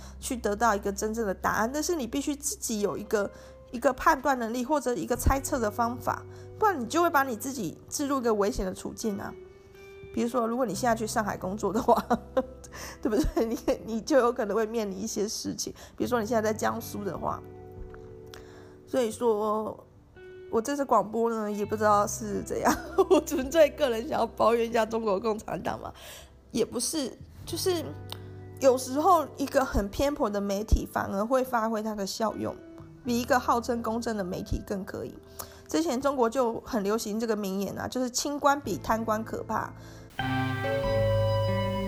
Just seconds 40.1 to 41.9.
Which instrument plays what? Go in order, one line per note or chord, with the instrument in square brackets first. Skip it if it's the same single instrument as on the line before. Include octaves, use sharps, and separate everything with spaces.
[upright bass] G#1 [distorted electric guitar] C3 [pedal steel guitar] G4 G5
[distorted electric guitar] A4 [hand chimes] C#5
[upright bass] G#1 B2 [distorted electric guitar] B5
[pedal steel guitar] G3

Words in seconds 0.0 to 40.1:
去得到一个真正的答案。但是你必须自己有一个一个判断能力或者一个猜测的方法，不然你就会把你自己置入一个危险的处境啊。比如说，如果你现在去上海工作的话，对不对？你你就有可能会面临一些事情。比如说你现在在江苏的话，所以说，我这次广播呢，也不知道是怎样。我纯粹个人想要抱怨一下中国共产党嘛，也不是，就是有时候一个很偏颇的媒体反而会发挥它的效用，比一个号称公正的媒体更可以。之前中国就很流行这个名言啊，就是清官比贪官可怕。